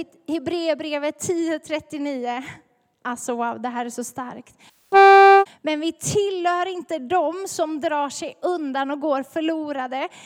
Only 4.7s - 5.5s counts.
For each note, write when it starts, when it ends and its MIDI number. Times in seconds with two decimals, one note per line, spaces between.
4.94 5.39 67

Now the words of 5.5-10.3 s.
Men vi tillhör inte dem som drar sig undan och går förlorade.